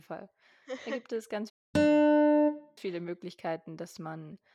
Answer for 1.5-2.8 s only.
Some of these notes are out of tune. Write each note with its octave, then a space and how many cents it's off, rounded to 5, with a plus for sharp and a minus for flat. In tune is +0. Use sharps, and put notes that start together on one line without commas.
D4 +30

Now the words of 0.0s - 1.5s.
Fall. Da gibt es ganz